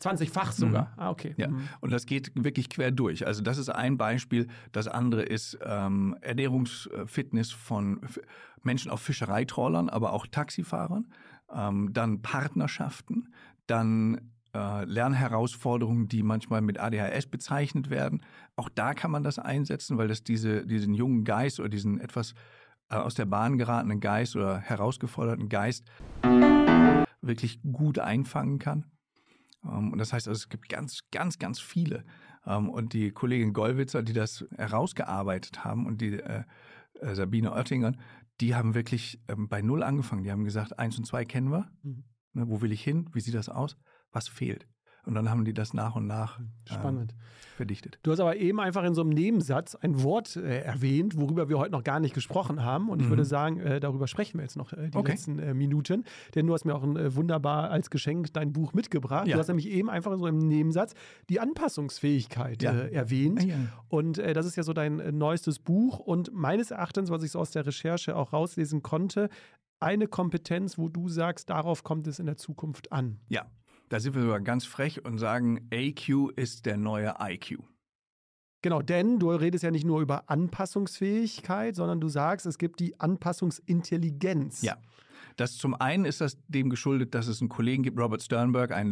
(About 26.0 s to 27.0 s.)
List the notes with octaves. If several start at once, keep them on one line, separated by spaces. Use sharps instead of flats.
B2
D4
E2
D3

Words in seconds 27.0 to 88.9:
wirklich gut einfangen kann. Ähm, und das heißt also, es gibt ganz, ganz, ganz viele. Ähm, und die Kollegin Gollwitzer, die das herausgearbeitet haben und die äh, Sabine Oettinger, die haben wirklich ähm, bei Null angefangen. Die haben gesagt, eins und zwei kennen wir. Mhm. Ne, wo will ich hin? Wie sieht das aus? Was fehlt? Und dann haben die das nach und nach Spannend. Äh, verdichtet. Du hast aber eben einfach in so einem Nebensatz ein Wort äh, erwähnt, worüber wir heute noch gar nicht gesprochen haben. Und ich mhm. würde sagen, äh, darüber sprechen wir jetzt noch äh, die okay. letzten äh, Minuten. Denn du hast mir auch ein, äh, wunderbar als Geschenk dein Buch mitgebracht. Ja. Du hast nämlich eben einfach so im Nebensatz die Anpassungsfähigkeit ja. erwähnt. Ja. Und das ist ja so dein neuestes Buch. Und meines Erachtens, was ich so aus der Recherche auch rauslesen konnte, eine Kompetenz, wo du sagst, darauf kommt es in der Zukunft an. Ja, da sind wir sogar ganz frech und sagen, AQ ist der neue IQ. Genau, denn du redest ja nicht nur über Anpassungsfähigkeit, sondern du sagst, es gibt die Anpassungsintelligenz. Ja. Das zum einen ist das dem geschuldet, dass es einen Kollegen gibt, Robert Sternberg, einen